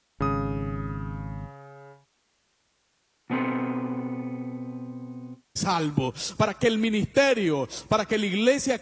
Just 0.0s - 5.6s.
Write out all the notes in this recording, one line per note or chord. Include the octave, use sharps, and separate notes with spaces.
G#1 C#3 D#6
B2 B3 C4 A4